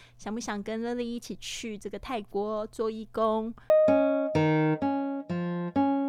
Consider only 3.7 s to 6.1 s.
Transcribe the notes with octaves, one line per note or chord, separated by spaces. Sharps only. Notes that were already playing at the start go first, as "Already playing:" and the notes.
Already playing: D#5
C#4
D#3
C#4
F3
C#4